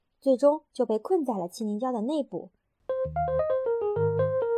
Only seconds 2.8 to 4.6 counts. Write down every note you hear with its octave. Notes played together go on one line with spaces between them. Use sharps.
C5
D#2 D#3
F5
C5
D#5
C5
A#4
G#4
G#2 D#3 A#4
C5
A#4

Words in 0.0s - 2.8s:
最终就被困在了气凝胶的内部，